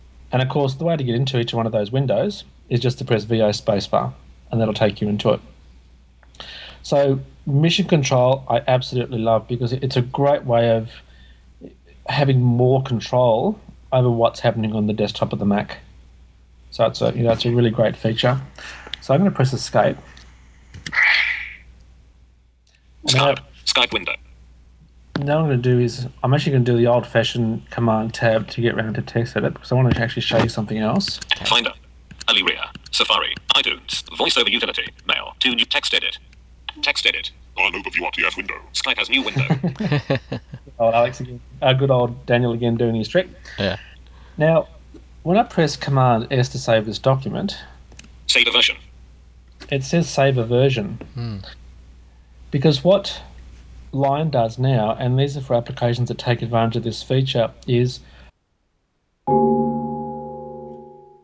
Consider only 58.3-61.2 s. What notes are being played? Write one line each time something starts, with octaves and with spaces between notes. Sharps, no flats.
D2 A#3 G4 G#5